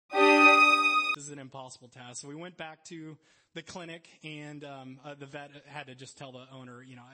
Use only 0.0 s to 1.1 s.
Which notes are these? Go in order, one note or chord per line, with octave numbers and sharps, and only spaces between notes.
D4 G4 D#6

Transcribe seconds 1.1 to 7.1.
This is an impossible task. So we went back to the clinic and, um, uh, the vet had to just tell the owner, you know,